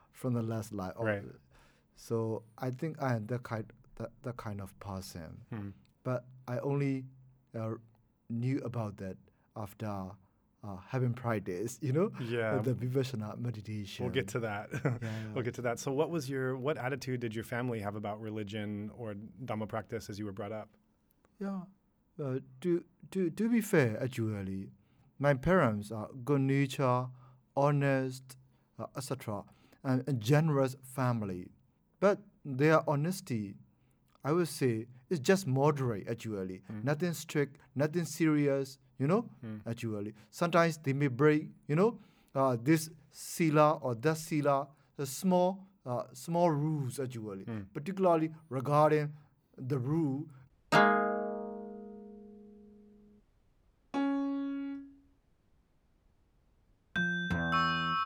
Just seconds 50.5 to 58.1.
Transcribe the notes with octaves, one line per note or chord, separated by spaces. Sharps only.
G#3 A#3 D#4
C#4
F3 G6
E2
C#6 E6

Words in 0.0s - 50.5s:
from the last life. of- Right. So I think I am that kind that, that kind of person Mm. but I only uh, knew about that after uh, having practiced, you know, Yeah. the vipassana meditation. We'll get to that. yeah. we'll get to that. So, what was your what attitude did your family have about religion or Dhamma practice as you were brought up? Yeah. Uh, to, to, to be fair, actually, my parents are good nature, honest, uh, etc., and a generous family. But their honesty, I would say, is just moderate, actually. Nothing strict, nothing serious, you know, actually. Sometimes they may break, you know, uh, this sila or that sila, the small, uh, small rules, actually, particularly regarding the rule